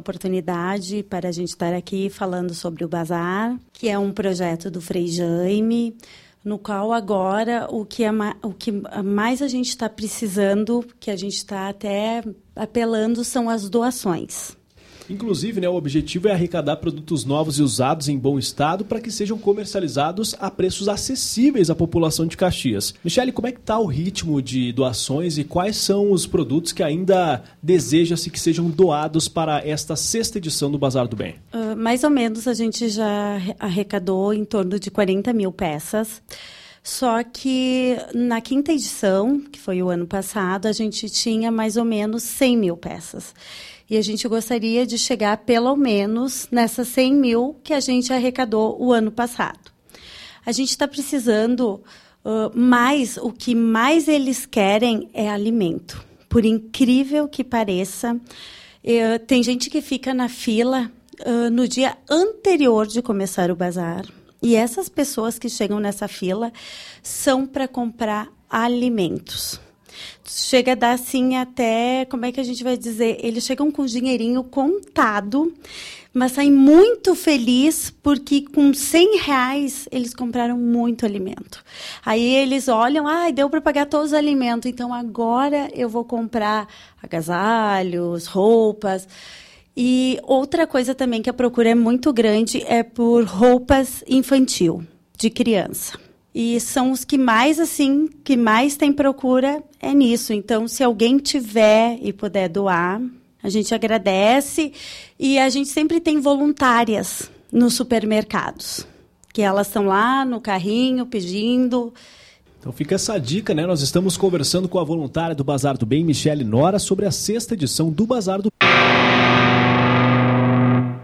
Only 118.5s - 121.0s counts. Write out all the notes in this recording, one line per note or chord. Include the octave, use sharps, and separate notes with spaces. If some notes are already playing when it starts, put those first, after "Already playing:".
B2 F3 G3